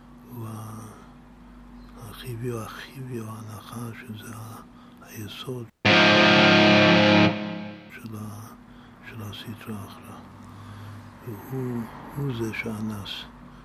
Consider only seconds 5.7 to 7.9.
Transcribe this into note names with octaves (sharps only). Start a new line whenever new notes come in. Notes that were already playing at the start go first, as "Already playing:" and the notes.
G#2 F3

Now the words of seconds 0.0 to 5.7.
הוא החיבי או החיבי או ההנחה, שזה היסוד